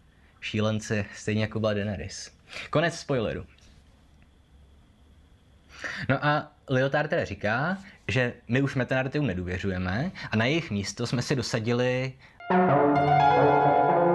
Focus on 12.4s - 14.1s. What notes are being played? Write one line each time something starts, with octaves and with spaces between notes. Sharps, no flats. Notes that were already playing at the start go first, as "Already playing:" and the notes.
Already playing: F5
F#3
C#3
D3
F5
F#5
G#5
B4
C#3
D3 A4
D3
F3